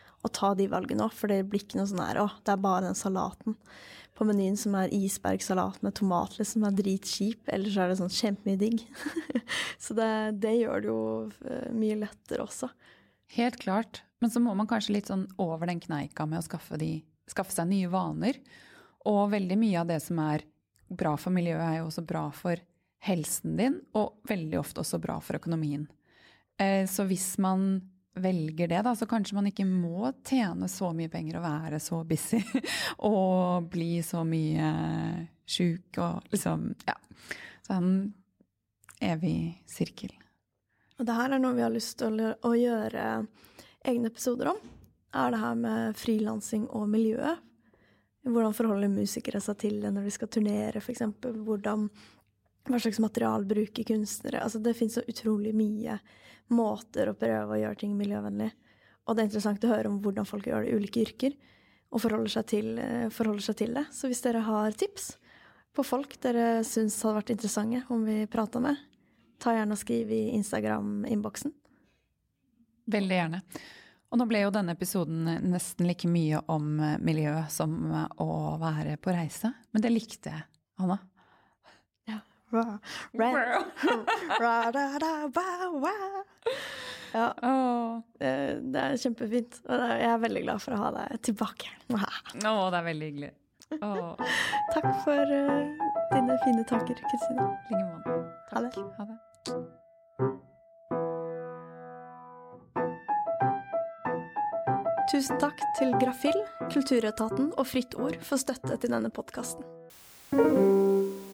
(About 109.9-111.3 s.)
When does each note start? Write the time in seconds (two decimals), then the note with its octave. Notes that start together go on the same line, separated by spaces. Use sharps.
110.32 C#4
110.38 A#4
110.44 D#4
110.50 C4
110.56 G3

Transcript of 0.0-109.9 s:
å ta de valgene òg, for det blir ikke noe sånn her å, det er bare den salaten på menyen som er isbergsalat med tomat, liksom, som er dritkjip, ellers er det sånn kjempemye digg. så det, det gjør det jo eh, mye lettere også. Helt klart. Men så må man kanskje litt sånn over den kneika med å skaffe, de, skaffe seg nye vaner. Og veldig mye av det som er bra for miljøet, er jo også bra for helsen din, og veldig ofte også bra for økonomien. Eh, Så hvis man velger det, da, så kanskje man ikke må tjene så mye penger og være så busy og bli så mye sjuk og liksom Ja. Så en evig sirkel. Og det her er noe vi har lyst til å gjøre egne episoder om. Er det her med frilansing og miljøet. Hvordan forholder musikere seg til det når de skal turnere, f.eks. Hvordan hva slags material bruker kunstnere? Altså, det fins så utrolig mye måter å prøve å gjøre ting miljøvennlig. Og det er interessant å høre om hvordan folk gjør det i ulike yrker, og forholder seg til, forholder seg til det. Så hvis dere har tips på folk dere syns hadde vært interessante om vi prata med, ta gjerne og skriv i Instagram-innboksen. Veldig gjerne. Og nå ble jo denne episoden nesten like mye om miljø som å være på reise. Men det likte jeg, Anna. Ja. Ja, det, det er kjempefint. Og jeg er veldig glad for å ha deg tilbake. Å, det er veldig hyggelig. Takk for eh, dine fine tanker, Kristine. i like måte. Ha det. Ha det. Tusen takk til Grafill, Kulturetaten og Fritt Ord for støtte til denne podkasten.